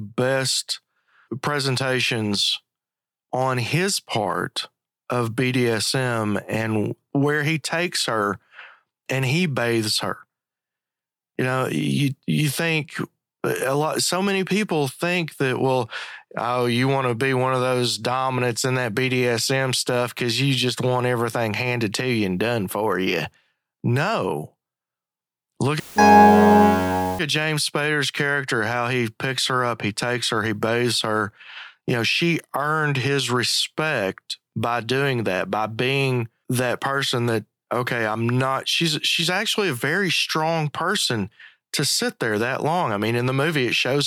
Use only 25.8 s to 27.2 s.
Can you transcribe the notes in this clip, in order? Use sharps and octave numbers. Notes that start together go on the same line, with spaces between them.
F#2 G#3 G#5